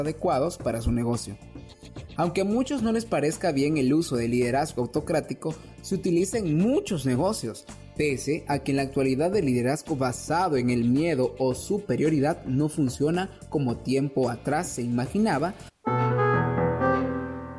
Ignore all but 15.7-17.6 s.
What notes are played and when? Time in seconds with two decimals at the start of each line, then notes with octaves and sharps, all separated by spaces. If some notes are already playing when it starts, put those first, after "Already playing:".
15.86 B2 A4
16.10 B3
16.18 G#4
16.34 E2
16.58 E2
16.80 C4 G4